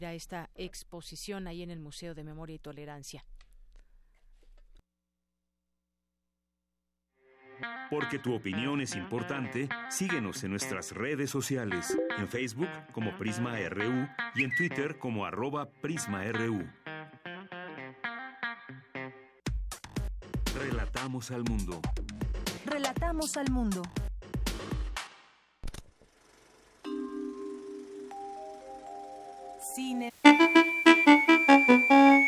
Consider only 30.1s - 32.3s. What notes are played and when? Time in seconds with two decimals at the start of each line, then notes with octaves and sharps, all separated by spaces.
30.24 D4 D7
30.39 E4
30.55 E4
30.86 E4 D7
31.07 D4 C#7
31.27 E4 D7
31.48 C#4
31.68 B3
31.90 C#4
32.05 D7
32.11 C#7